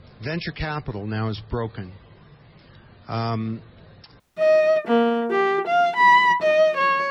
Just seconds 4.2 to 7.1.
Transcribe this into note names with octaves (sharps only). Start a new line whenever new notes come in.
D#5
A#3
G4
F5
B5
D#5
C#5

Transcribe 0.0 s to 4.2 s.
venture capital now is broken. Um,